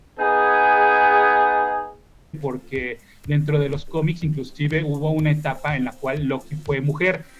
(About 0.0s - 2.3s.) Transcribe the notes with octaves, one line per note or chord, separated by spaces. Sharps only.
B3 D#4 G#4